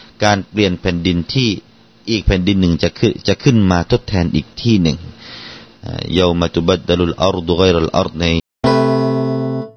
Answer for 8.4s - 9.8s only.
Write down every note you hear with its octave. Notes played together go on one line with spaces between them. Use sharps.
C3 A3 B4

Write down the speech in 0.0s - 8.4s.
การเปลี่ยนแผ่นดินที่อีกแผ่นดินหนึ่งจะขึ้นจะขึ้นมาทดแทนอีกที่หนึ่ง يوم تبدل الأرض غير الأرضใน